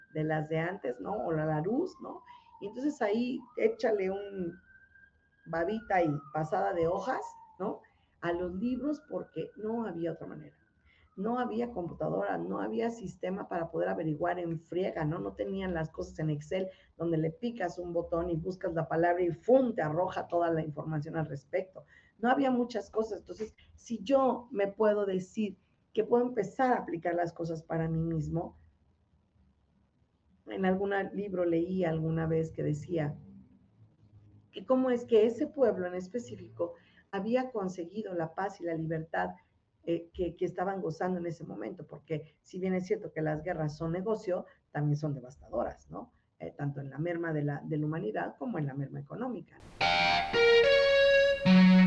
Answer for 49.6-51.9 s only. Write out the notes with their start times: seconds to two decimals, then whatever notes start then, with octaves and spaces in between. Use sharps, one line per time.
49.82 F5 G5
50.34 A#4
50.64 C#5
51.46 F#3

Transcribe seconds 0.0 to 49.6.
de, las de antes, ¿no? O la Larousse, ¿no? Y entonces ahí échale un babita y pasada de hojas, ¿no? A los libros porque no había otra manera. No había computadora, no había sistema para poder averiguar en friega, ¿no? No tenían las cosas en Excel donde le picas un botón y buscas la palabra y ¡fum! te arroja toda la información al respecto no había muchas cosas. Entonces, si yo me puedo decir que puedo empezar a aplicar las cosas para mí mismo, en algún libro leí alguna vez que decía que cómo es que ese pueblo en específico había conseguido la paz y la libertad eh, que, estaban gozando en ese momento, porque si bien es cierto que las guerras son negocio, también son devastadoras, ¿no? Eh, tanto en la merma de la, de la humanidad como en la merma económica,